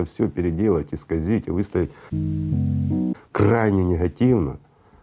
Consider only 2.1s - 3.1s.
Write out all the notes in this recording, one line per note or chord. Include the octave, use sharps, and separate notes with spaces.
G#1 F#2 D#3 G#3 D#4
F#2 C#3 G#3 B3
F#3 B3 D#4